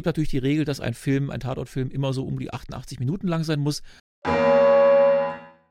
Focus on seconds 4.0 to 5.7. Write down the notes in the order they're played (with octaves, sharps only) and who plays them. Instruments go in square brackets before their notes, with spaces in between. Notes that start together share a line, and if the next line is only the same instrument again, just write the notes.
[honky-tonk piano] E2 A#3 [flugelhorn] C#5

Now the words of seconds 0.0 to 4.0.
natürlich die Regel, dass ein Film, ein Tatortfilm immer so um die 88 Minuten lang sein muss.